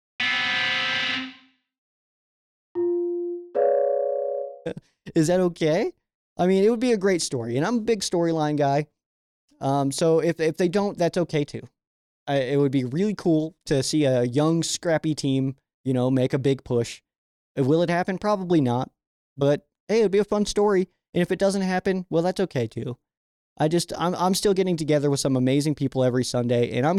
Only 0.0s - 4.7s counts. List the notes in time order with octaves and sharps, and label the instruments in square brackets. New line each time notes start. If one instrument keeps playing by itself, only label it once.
[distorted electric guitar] B3 C4
[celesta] F4
G#4 B4 C#5 D5 F5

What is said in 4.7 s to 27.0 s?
Is that okay? I mean, it would be a great story, and I'm a big storyline guy. Um, so if if they don't, that's okay too. I, it would be really cool to see a young, scrappy team, you know, make a big push. Will it happen? Probably not. But hey, it'd be a fun story. And if it doesn't happen, well, that's okay too. I just I'm I'm still getting together with some amazing people every Sunday, and I'm